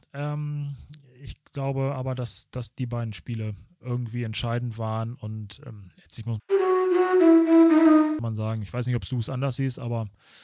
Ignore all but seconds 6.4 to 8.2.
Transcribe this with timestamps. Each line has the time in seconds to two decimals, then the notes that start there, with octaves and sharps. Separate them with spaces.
6.50 G4
6.58 F#4
6.91 F4
6.95 F#4
7.20 E4
7.45 E4
7.69 D#4
7.78 E4
7.86 D#4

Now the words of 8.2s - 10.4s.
man sagen, ich weiß nicht, ob du es anders siehst, aber